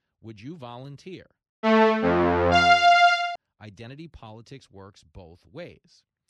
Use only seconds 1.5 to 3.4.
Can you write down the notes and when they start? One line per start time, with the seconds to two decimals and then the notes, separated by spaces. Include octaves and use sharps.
1.63 A3
2.02 F2
2.51 F5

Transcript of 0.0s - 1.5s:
Would you volunteer?